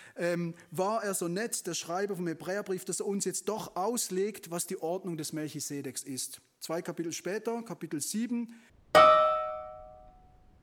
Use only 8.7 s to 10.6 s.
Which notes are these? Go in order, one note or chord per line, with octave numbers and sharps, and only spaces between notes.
D#5 F#5 D6 E6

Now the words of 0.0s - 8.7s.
ähm, war er so nett, der Schreiber vom Hebräerbrief, dass er uns jetzt doch auslegt, was die Ordnung des Melchisedeks ist. Zwei Kapitel später, Kapitel 7,